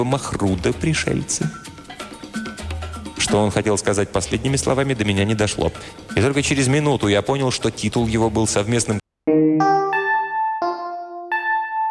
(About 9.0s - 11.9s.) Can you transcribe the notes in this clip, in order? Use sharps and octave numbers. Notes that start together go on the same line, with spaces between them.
D#3
G4
A5
F4
A5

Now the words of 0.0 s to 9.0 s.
Махруда, пришельцы!» Что он хотел сказать последними словами, до меня не дошло. И только через минуту я понял, что титул его был совместным